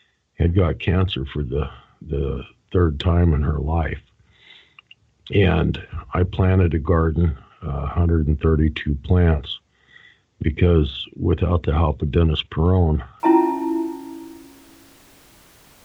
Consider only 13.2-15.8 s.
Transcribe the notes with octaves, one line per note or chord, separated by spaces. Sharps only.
C#4 E4 F4 E5 A5 A#5